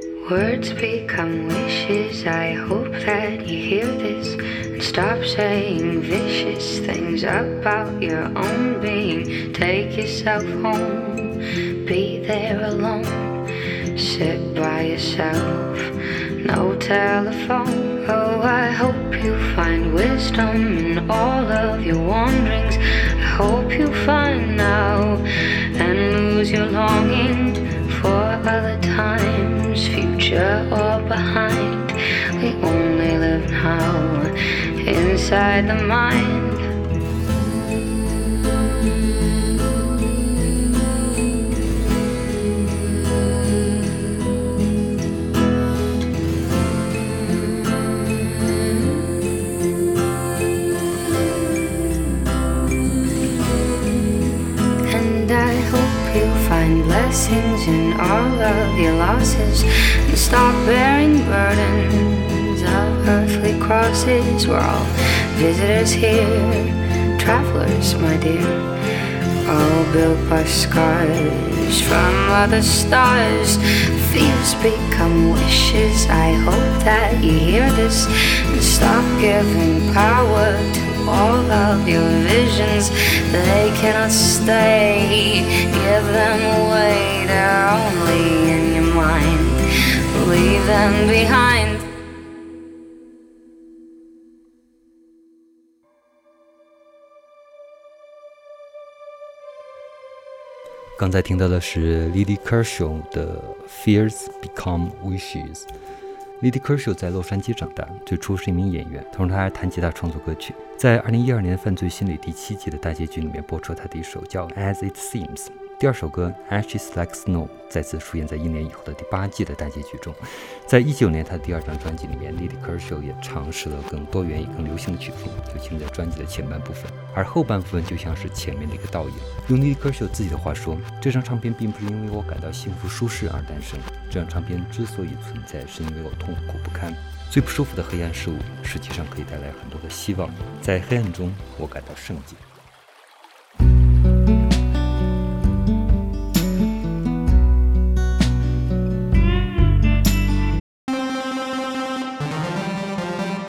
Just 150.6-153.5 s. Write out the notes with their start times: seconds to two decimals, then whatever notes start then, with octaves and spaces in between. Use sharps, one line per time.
150.88 C4
152.20 D3
152.31 D#3
152.43 F3
152.56 G3
152.98 F3
153.19 G3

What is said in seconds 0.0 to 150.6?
Words become wishes. I hope that you hear this and stop saying vicious things about your own being. Take yourself home be there alone. Sit by yourself, no telephone. Oh, I hope you find wisdom in all of your wanderings. I hope you find now and lose your longing for other times, future or behind. We only live now inside the mind. All of your losses and stop bearing burdens of earthly crosses. We're all visitors here, travelers, my dear, all built by scars from other stars. Fears become wishes. I hope that you hear this and stop giving power to all of your visions. They cannot stay, give them away, they're only in your mind. Leave them behind. Lily Kershaw 的 Fears Become Wishes》。L i d y Kershaw 在洛杉矶长大，最初是一名演员，同时他还弹吉他创作歌曲。在2012年《犯罪心理》第七季的大结局里面播出他的一首叫《As It Seems》。第二首歌《Ashes Like Snow》再次出现在一年以后的第八季的大结局中。在一九年他的第二张专辑里面，Lily Kershaw 也尝试了更多元也更流行的曲风，就听在专辑的前半部分，而后半部分就像是前面的一个倒影。用 Lily Kershaw 自己的话说：“这张唱片并不是因为我感到幸福舒适而诞生，这张唱片之所以存在，是因为我痛苦不堪。最不舒服的黑暗事物，实际上可以带来很多的希望。在黑暗中，我感到圣洁。”